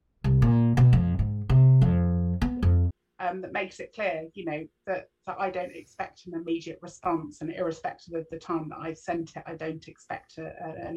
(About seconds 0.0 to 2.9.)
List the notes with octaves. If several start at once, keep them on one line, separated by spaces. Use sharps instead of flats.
C2
A#2
B2
F2
G#2
C3
F2
B3
F2